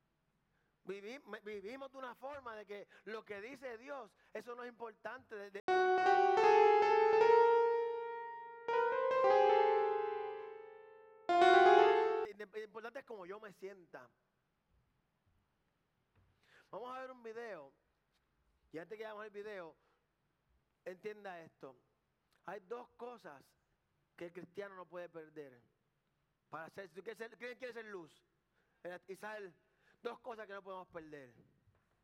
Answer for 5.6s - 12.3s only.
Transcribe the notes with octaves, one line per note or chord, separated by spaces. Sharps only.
F#4
F#4
G4
A4
G#4
A4
A4
A#4
A#4
B4
C5
C5
G4
G#4
A4
F4
F#4
G4
G#4
A4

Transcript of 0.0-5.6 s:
Vivimos de una forma de que lo que dice Dios, eso no es importante.